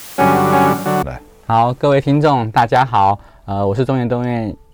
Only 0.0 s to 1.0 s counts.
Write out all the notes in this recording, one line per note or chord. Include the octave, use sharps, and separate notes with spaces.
G2 D3 F#3 C#4
C#4
D3 F#3